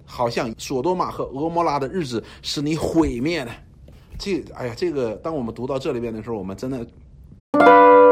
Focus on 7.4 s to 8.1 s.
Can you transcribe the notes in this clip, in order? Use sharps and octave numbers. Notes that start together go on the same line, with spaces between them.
D4
F5
B4